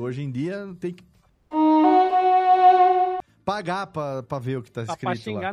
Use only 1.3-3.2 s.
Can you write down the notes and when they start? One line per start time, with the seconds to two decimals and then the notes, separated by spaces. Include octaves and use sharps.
1.53 D#4
1.84 F#4
2.13 F#4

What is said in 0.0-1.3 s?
Hoje em dia tem que